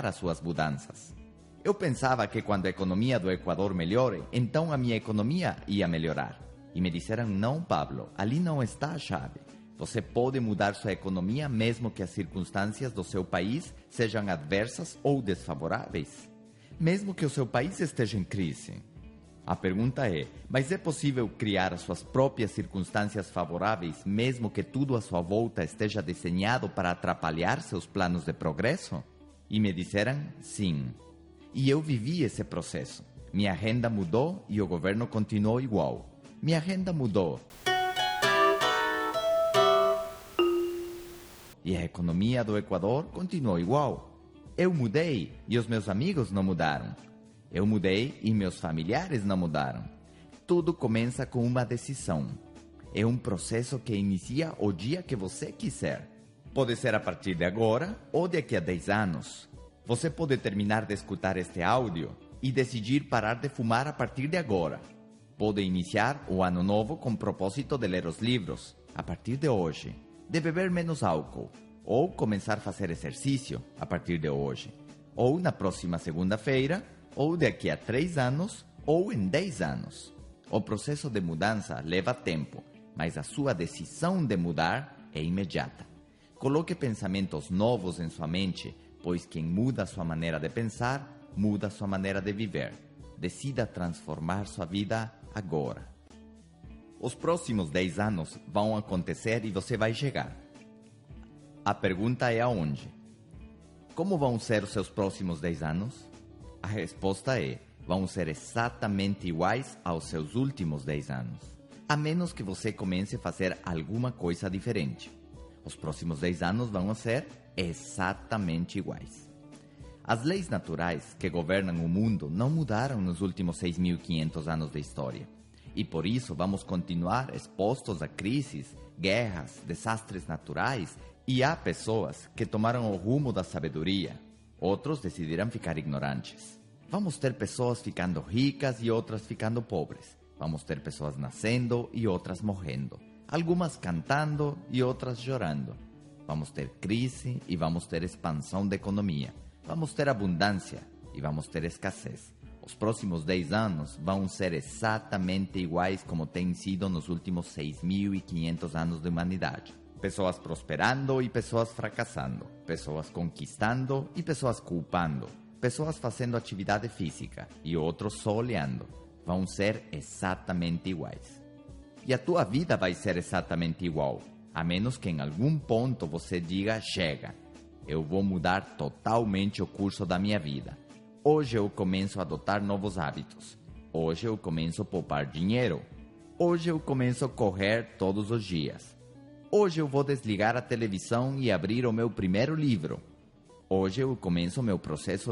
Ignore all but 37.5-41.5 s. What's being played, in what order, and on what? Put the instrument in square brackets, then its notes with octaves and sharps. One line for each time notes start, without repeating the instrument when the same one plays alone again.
[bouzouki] F#4
F#5 G#5
G3 E4 G4 D5
D#4 F#4 A4 B4
E5
G3 F#4 E5
[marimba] F4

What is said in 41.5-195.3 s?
e a economia do Equador continuou igual. Eu mudei e os meus amigos não mudaram. Eu mudei e meus familiares não mudaram. Tudo começa com uma decisão. É um processo que inicia o dia que você quiser. Pode ser a partir de agora ou daqui a 10 anos. Você pode terminar de escutar este áudio e decidir parar de fumar a partir de agora Pode iniciar o ano novo com propósito de ler os livros, a partir de hoje, de beber menos álcool, ou começar a fazer exercício, a partir de hoje, ou na próxima segunda-feira, ou daqui a três anos, ou em dez anos. O processo de mudança leva tempo, mas a sua decisão de mudar é imediata. Coloque pensamentos novos em sua mente, pois quem muda sua maneira de pensar, muda sua maneira de viver. Decida transformar sua vida agora. Os próximos 10 anos vão acontecer e você vai chegar. A pergunta é aonde? Como vão ser os seus próximos 10 anos? A resposta é: vão ser exatamente iguais aos seus últimos 10 anos. A menos que você comece a fazer alguma coisa diferente. Os próximos 10 anos vão ser exatamente iguais. As leis naturais que governam o mundo não mudaram nos últimos 6.500 anos da história. E por isso vamos continuar expostos a crises, guerras, desastres naturais e há pessoas que tomaram o rumo da sabedoria. Outros decidiram ficar ignorantes. Vamos ter pessoas ficando ricas e outras ficando pobres. Vamos ter pessoas nascendo e outras morrendo. Algumas cantando e outras chorando. Vamos ter crise e vamos ter expansão da economia Vamos ter abundância e vamos ter escassez. Os próximos 10 anos vão ser exatamente iguais como têm sido nos últimos 6.500 anos de humanidade. Pessoas prosperando e pessoas fracassando, pessoas conquistando e pessoas culpando, pessoas fazendo atividade física e outros só olhando. Vão ser exatamente iguais. E a tua vida vai ser exatamente igual, a menos que em algum ponto você diga: chega, eu vou mudar totalmente o curso da minha vida Hoje eu começo a adotar novos hábitos. Hoje eu começo a poupar dinheiro. Hoje eu começo a correr todos os dias. Hoje eu vou desligar a televisão e abrir o meu primeiro livro. Hoje eu começo meu processo